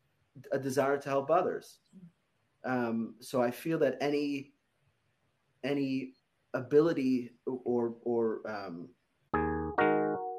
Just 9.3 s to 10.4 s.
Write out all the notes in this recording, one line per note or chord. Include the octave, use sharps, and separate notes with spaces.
D#2 G#4
D#3 G#3 D#4 F#4 A#4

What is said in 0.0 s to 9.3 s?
a desire to help others. Um, so I feel that any any ability or or um,